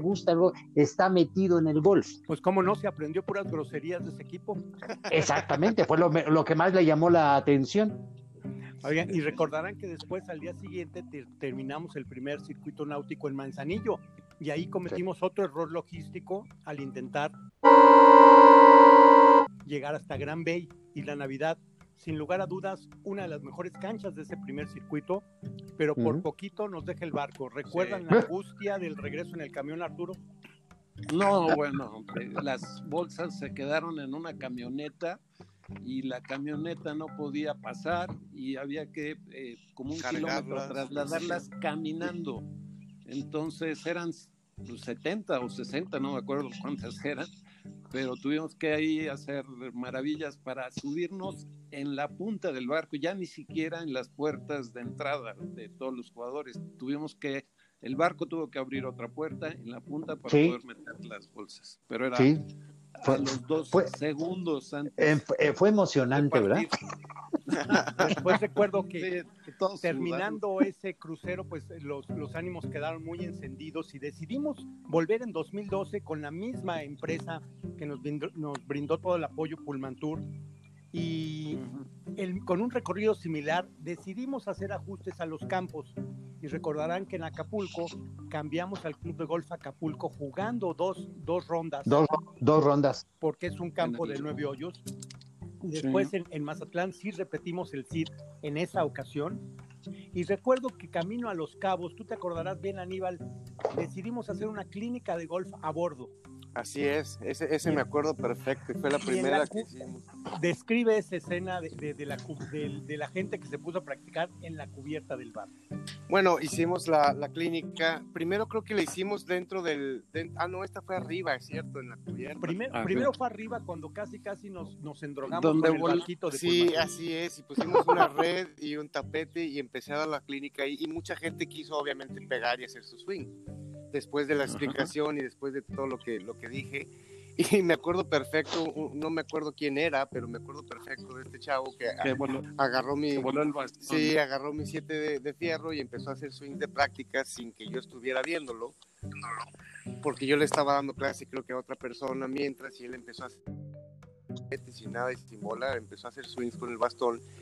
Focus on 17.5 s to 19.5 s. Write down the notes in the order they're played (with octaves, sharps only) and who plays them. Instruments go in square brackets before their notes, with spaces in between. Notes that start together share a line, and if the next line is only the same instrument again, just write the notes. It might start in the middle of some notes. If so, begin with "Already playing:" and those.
[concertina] C#4 D4 A#4 C5 B5